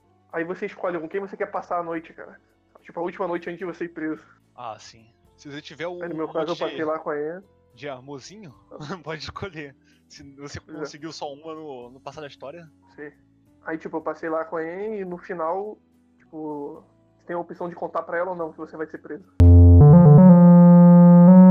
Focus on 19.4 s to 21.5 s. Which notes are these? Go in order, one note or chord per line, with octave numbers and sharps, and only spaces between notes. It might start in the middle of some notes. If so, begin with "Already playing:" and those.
Already playing: F2
D3
F3
D3
F#3
F3
F#3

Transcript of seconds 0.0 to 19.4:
Aí você escolhe com quem você quer passar a noite, cara. Tipo, a última noite antes de você ir preso. Ah, sim. Se você tiver o Aí no meu caso eu passei de, lá com a Ian. de amorzinho, pode escolher. Se você é. conseguiu só uma no, no passar da história, Sim. Aí, tipo, eu passei lá com a Ian e no final, tipo, você tem a opção de contar pra ela ou não, que você vai ser preso.